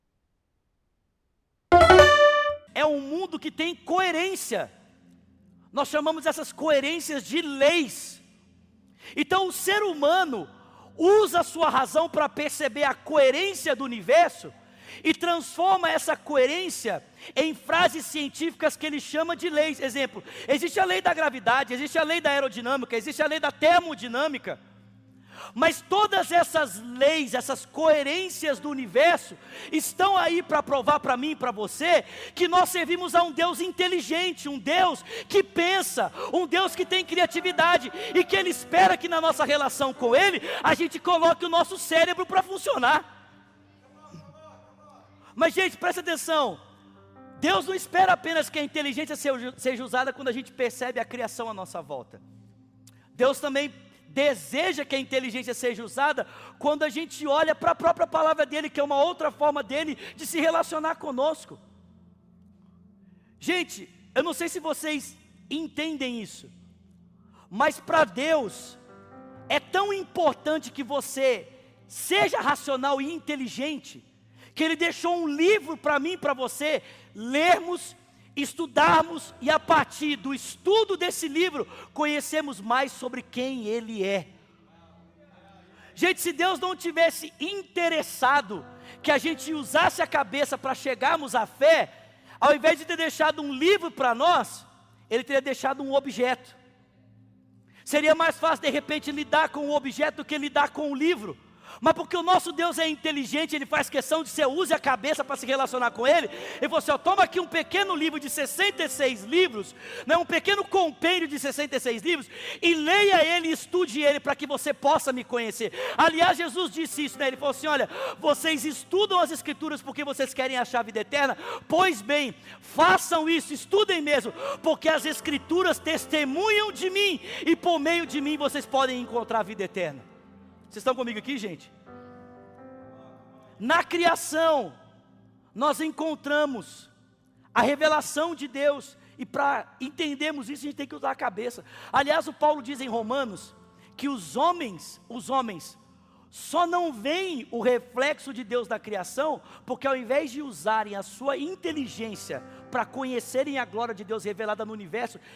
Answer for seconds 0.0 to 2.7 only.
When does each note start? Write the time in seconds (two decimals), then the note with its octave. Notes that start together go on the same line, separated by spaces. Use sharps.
1.72 F4
1.81 E5
1.90 F#4
1.99 D5